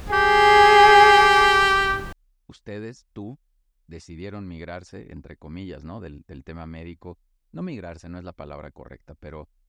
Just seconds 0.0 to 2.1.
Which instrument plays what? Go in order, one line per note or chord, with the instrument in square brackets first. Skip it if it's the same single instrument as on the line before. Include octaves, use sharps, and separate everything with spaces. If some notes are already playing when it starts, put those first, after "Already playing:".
[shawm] G4 [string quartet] G#4